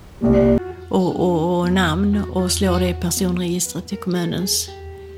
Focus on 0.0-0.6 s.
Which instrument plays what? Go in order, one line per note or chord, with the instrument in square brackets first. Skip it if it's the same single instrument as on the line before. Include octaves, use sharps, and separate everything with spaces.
[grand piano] C2 A#2 G3